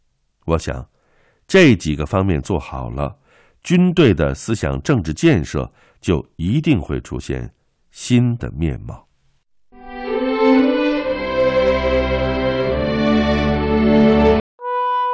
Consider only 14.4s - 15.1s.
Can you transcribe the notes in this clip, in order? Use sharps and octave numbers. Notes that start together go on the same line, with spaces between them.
B4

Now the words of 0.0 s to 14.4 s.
我想，这几个方面做好了，军队的思想政治建设就一定会出现新的面貌。Thank you.